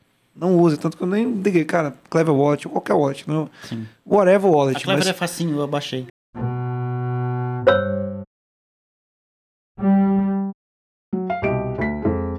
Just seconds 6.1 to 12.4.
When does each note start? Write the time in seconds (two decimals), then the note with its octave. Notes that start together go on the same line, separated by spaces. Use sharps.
6.35 B2
7.67 G2 C5 C#5 E6
9.80 G3
11.13 F#3
11.30 F5
11.42 C2 B2 G4 D#5 D7
11.78 D2 B6
12.02 F2 G#3